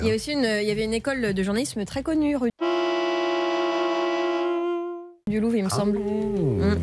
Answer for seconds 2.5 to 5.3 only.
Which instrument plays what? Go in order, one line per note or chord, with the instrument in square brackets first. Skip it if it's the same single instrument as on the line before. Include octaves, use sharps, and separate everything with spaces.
[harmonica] C#4 E4 [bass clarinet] F4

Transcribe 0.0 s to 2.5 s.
Il y, a aussi une, il y avait une école de journalisme très connue, rue